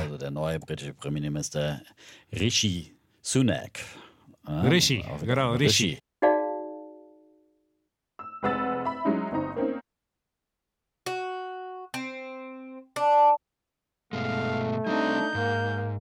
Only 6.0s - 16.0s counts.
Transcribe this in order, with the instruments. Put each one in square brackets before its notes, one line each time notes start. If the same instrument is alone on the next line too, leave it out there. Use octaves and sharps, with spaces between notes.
[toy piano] D#4 F#4 G#4 D5 F5 A5
[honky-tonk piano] E6
F1 G#3 B4 F#5 E6 A6
E5 B5
F#3 G#3 C#4 D#4 E4
G1 C4 D#4 A#5
A#3 C4 C#4 D#4
[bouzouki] F#4
C4
D4
[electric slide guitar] G2 B2 G#3 [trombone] A3 [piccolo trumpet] F5
[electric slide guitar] G3 C4 [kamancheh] D4 D#4 [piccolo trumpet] G6
[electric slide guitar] G#2 [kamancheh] A#3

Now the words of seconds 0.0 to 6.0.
also der neue britische Premierminister Rishi Sunak Rishi, genau, Rishi.